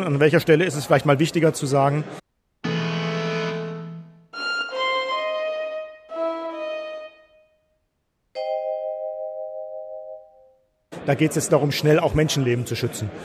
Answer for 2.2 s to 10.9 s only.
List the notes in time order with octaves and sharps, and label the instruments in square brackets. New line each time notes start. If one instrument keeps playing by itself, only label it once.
[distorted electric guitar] F2 B3 [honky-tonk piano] B2 [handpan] E3 [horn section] G#3 A3
[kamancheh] F6
C5 C6
D#5
E4 E5
D#5
[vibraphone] C5 D#5 G5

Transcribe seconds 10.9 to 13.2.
da geht es jetzt darum, schnell auch Menschenleben zu schützen.